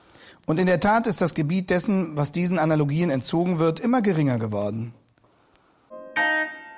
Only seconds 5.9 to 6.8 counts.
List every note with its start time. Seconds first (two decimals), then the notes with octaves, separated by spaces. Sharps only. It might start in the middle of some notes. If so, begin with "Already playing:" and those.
Already playing: C5 D#5
6.17 D#4 F5 A5